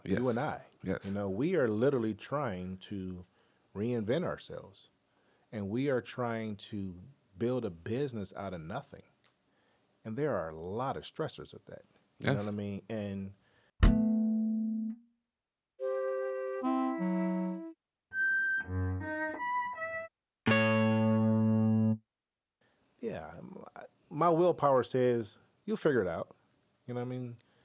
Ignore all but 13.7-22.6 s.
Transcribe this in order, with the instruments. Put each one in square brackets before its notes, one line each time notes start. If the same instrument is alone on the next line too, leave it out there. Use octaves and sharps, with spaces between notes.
[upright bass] A3 B3
[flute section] G4 C5
[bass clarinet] C4 [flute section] E4
[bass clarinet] F#3
[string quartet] G6
F#2
D#4
B5
E5
[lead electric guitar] A2 C#5